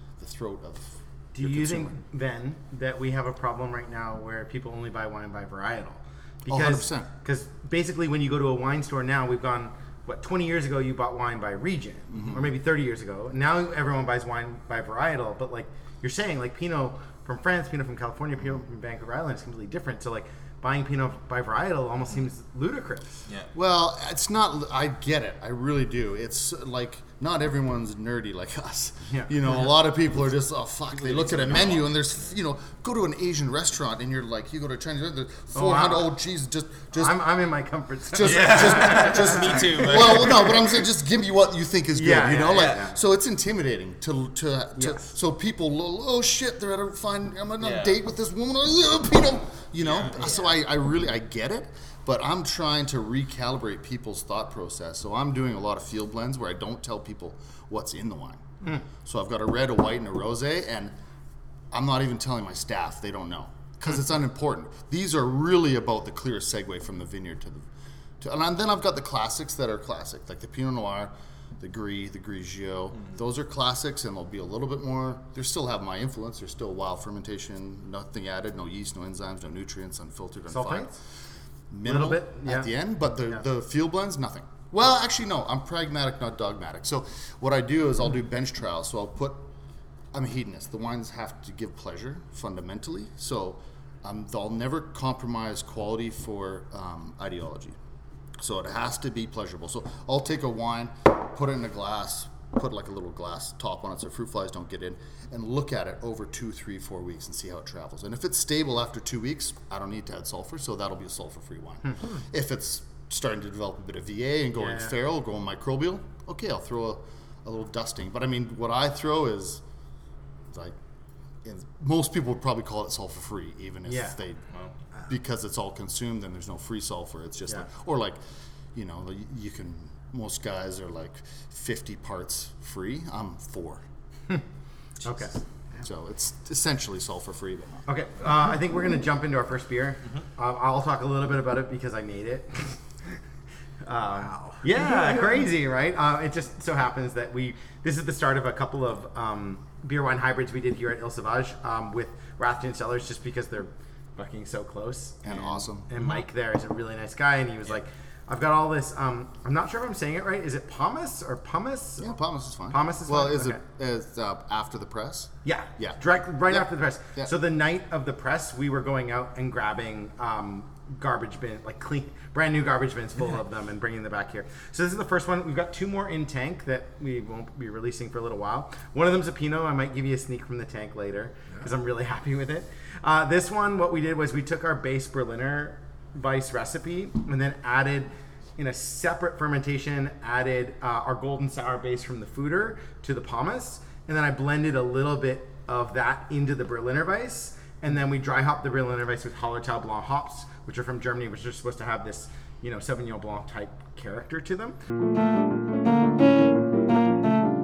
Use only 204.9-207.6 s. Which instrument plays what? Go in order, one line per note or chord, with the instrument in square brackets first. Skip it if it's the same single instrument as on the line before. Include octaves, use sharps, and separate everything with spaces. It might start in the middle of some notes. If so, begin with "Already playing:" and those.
Already playing: [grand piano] A#2
F3 A3
[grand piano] A#2 [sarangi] A3
[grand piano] G3 D4
A#2
A3
C#4
[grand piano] D3 [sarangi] A#3
[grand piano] A3 D4 F4
[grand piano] A2 [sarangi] C#4
[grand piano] E3 A#3
A#2
G3 A#3 E4
[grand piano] A#2 [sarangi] A#3
[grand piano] F3 C#4
[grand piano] C#3 [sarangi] A3
[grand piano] G3 D4 F4